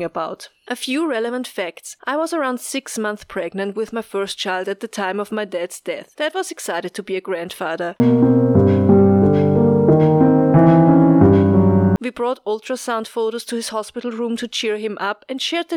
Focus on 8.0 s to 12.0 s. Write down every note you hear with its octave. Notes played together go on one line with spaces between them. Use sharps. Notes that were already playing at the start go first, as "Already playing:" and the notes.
Already playing: B2 A#3
C4
G2
G3
D3
A#3
D#3
C4
E3
C#4
G2
F#3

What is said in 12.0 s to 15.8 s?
We brought ultrasound photos to his hospital room to cheer him up and shared the